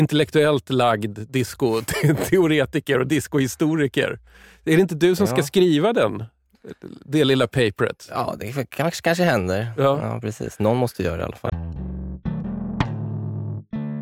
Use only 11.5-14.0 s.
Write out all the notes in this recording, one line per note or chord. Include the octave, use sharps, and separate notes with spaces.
E2
C#2 F#3
A#1 D#3 F#3 A3
E1 G3 A3
G#2 D3 D#3
D3 A3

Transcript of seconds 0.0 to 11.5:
intellektuellt lagd disco-teoretiker och discohistoriker? Är det inte du som ska Ja. skriva den? Det lilla paperet? Ja, det kanske, kanske händer. Ja. precis. Någon måste göra det i alla fall.